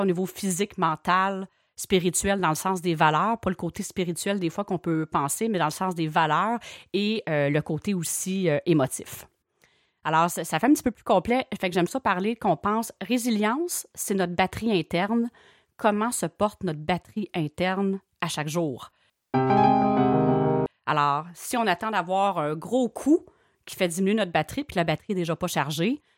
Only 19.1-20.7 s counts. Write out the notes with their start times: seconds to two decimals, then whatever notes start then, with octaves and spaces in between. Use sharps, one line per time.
19.34 C3 G5
19.50 G#3 G5
19.57 G#5
19.64 C3 G5
19.82 G#3
19.96 C3 F#5
20.12 D#3
20.28 C3
20.43 D#3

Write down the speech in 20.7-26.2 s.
Alors, si on attend d'avoir un gros coup qui fait diminuer notre batterie, puis la batterie n'est déjà pas chargée,